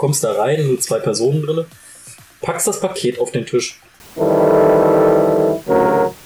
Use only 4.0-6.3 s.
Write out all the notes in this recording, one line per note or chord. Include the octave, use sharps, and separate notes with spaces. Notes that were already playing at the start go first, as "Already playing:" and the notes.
F2 D#3 E3 G3 E4 A4
A1 D2 C#3 F#3 A#4